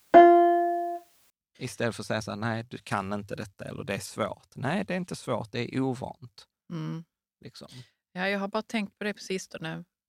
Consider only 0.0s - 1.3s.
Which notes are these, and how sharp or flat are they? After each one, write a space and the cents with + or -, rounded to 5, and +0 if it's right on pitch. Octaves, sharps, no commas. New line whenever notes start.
F4 -15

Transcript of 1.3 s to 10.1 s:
Istället för att säga så här, nej, du kan inte detta eller det är svårt. Nej, det är inte svårt, det är ovant. Mm. Liksom. Ja, jag har bara tänkt på det på sistone,